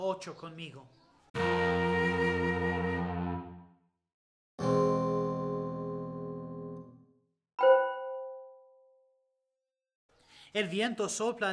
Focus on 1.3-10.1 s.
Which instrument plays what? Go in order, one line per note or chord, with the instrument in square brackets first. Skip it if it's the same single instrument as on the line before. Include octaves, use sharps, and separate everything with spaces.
[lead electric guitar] C2 F2 [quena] A#4
[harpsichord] E2 B2 G#3 C4
[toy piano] C5 G5 B5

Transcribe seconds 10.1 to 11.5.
El viento sopla